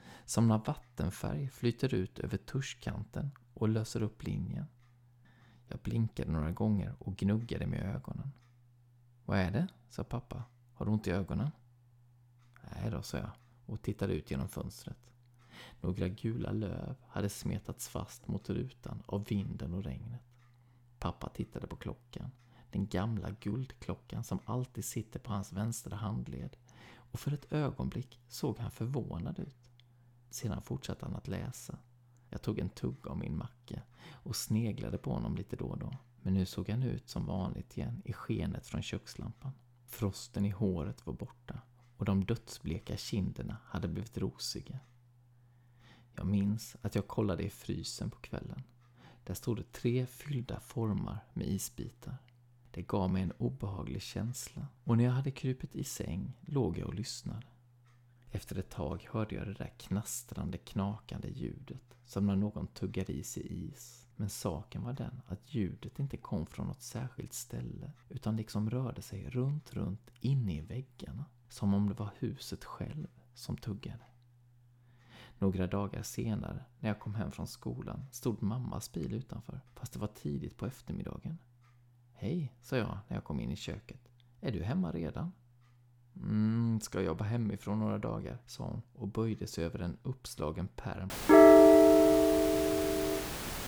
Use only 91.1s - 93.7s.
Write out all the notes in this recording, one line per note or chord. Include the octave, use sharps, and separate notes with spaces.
D#4 G4 A4 E5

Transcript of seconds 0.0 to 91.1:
Som när vattenfärg flyter ut över tuschkanten och löser upp linjen. Jag blinkade några gånger och gnuggade med ögonen. Vad är det? sa pappa. Har du ont i ögonen? Nej då, sa jag och tittade ut genom fönstret. Några gula löv hade smetats fast mot rutan av vinden och regnet. Pappa tittade på klockan. Den gamla guldklockan som alltid sitter på hans vänstra handled. Och för ett ögonblick såg han förvånad ut. Sedan fortsatte han att läsa. Jag tog en tugga av min macka och sneglade på honom lite då och då. Men nu såg han ut som vanligt igen i skenet från kökslampan. Frosten i håret var borta och de dödsbleka kinderna hade blivit rosiga. Jag minns att jag kollade i frysen på kvällen. Där stod det tre fyllda formar med isbitar. Det gav mig en obehaglig känsla och när jag hade krupit i säng låg jag och lyssnade. Efter ett tag hörde jag det där knastrande, knakande ljudet som när någon tuggar i sig is. Men saken var den att ljudet inte kom från något särskilt ställe utan liksom rörde sig runt, runt inne i väggarna. Som om det var huset själv som tuggade. Några dagar senare, när jag kom hem från skolan, stod mammas bil utanför, fast det var tidigt på eftermiddagen. Hej, sa jag när jag kom in i köket. Är du hemma redan? Mm, ska jobba hemifrån några dagar, sa hon och böjde sig över en uppslagen pärm